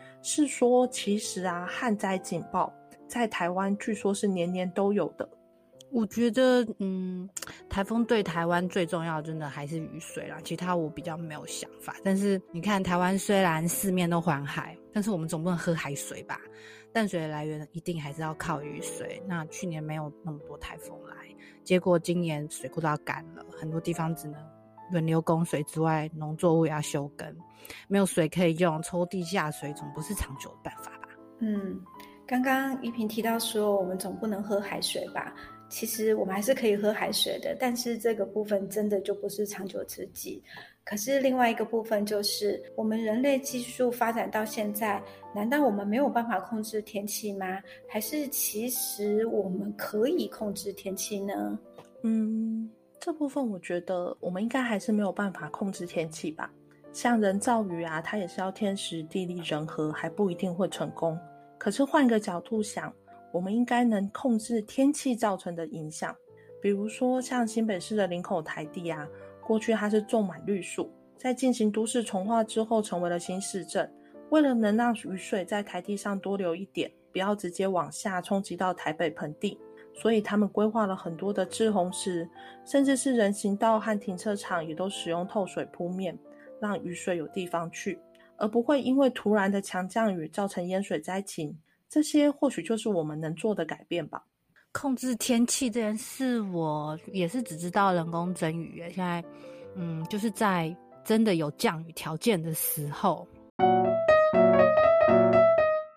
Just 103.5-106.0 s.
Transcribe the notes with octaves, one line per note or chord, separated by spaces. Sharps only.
A#2 F#3 F#5
E5
D#5
A#2 F#3 E5
C#5
D#5
D#5
E5
D#5
A#2 F#3 E5
E5
D#5